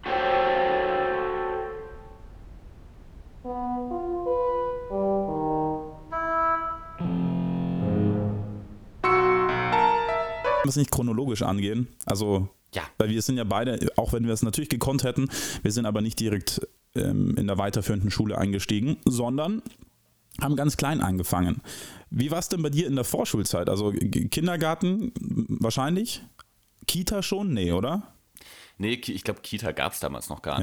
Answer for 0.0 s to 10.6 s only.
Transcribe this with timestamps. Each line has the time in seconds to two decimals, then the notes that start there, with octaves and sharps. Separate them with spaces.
0.06 F#4 G4 A4 C5 C#5 G5
3.45 B3
3.91 F4
4.27 B4
4.91 G3
5.28 D#3
6.12 E4
7.00 C3 F3
7.82 G#2
9.03 B1 F#4 C6 E6 C#7
9.49 B1
9.72 A#4 A5 A#5
10.09 E5
10.44 B4 C#5 D5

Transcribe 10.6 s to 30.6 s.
wir es nicht chronologisch angehen? Also, Ja. weil wir sind ja beide, auch wenn wir es natürlich gekonnt hätten, wir sind aber nicht direkt ähm, in der weiterführenden Schule eingestiegen, sondern haben ganz klein angefangen. Wie war es denn bei dir in der Vorschulzeit? Also Kindergarten wahrscheinlich? Kita schon? Nee, oder? Nee, ich glaube, Kita gab es damals noch gar nicht.